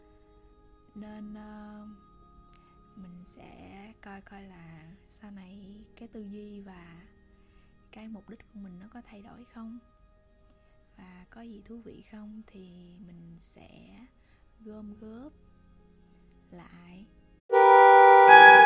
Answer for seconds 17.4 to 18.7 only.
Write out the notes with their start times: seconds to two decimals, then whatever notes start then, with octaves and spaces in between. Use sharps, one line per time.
17.52 G4 A#4 B4
18.29 G#5